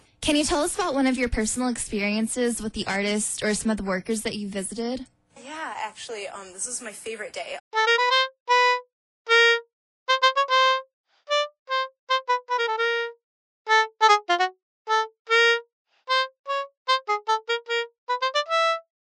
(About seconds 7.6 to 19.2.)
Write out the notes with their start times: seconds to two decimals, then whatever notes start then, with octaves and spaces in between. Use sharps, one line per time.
7.75 A4
7.87 A#4
7.98 B4
8.11 C5
8.49 B4
9.30 A#4
10.09 C5
10.23 C5
10.37 C#5
10.50 C5
11.30 D5
11.70 C5
12.10 C5
12.29 B4
12.50 B4
12.59 A#4
12.68 A4
12.78 A#4
13.69 A4
14.02 A4
14.09 G#4
14.30 F4
14.40 F#4
14.89 A4
15.30 A#4
16.10 C5
16.49 C#5
16.89 C5
17.09 G#4
17.28 A4
17.49 A#4
17.69 A#4
18.09 B4
18.22 C5
18.35 D5
18.49 E5